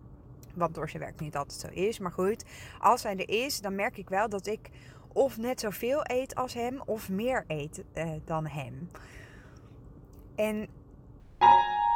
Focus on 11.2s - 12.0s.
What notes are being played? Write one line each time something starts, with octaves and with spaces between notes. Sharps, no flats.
G#5 A#5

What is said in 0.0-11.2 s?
wat door zijn werk niet altijd zo is, maar goed, als hij er is, dan merk ik wel dat ik of net zoveel eet als hem of meer eet uh, dan hem. En